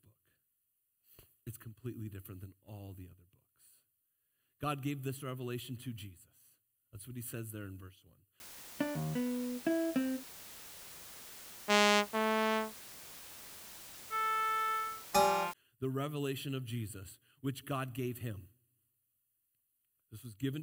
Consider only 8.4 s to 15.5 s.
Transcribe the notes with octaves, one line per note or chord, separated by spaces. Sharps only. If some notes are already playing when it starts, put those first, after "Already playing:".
D4
D#2
B3
E4
C4
G#3
A3
A4
F3 G3 G#5 D#6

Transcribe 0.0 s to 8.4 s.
book, it's completely different than all the other books. God gave this revelation to Jesus. That's what he says there in verse 1.